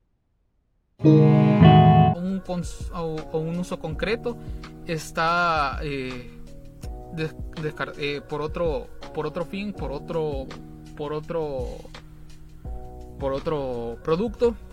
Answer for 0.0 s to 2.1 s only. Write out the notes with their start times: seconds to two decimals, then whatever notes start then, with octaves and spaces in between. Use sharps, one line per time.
1.04 B2 D3 G#3 D#4 A#4
1.61 E2 A2 D#3 A3 F#4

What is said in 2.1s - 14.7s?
un, a uso concreto, está eh, eh, por otro por otro fin, por otro por otro por otro producto.